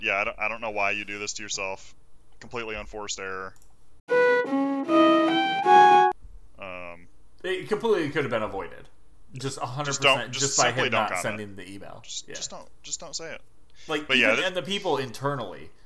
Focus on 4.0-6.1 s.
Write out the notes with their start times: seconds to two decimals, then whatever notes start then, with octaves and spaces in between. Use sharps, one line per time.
4.11 B4
4.48 C#4
4.86 E4 D#5
5.32 G5
5.65 F#4 G#5